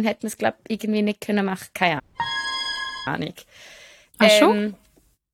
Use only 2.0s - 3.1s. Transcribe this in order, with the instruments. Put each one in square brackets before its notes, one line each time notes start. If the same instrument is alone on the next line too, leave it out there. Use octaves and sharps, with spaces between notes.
[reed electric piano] A#5 [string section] C6 G#6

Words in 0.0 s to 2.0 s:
hätte man es glaube ich irgendwie nicht können machen, keine